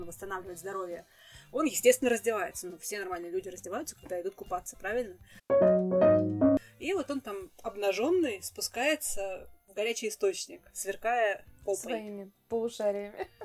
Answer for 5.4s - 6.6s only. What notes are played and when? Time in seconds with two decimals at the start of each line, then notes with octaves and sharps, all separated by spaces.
5.50 C#5
5.61 F#3 D#5
5.91 C#5
6.01 G#2 D#5
6.41 C#4 D#5